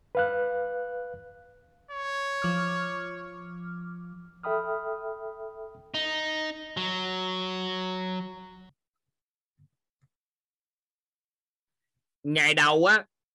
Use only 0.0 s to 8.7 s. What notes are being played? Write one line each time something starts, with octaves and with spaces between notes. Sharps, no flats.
B4 F5 F#6
C#5
F3 D6 F6
A4 E5 G5 B5 D#6 F6
D#4
F#3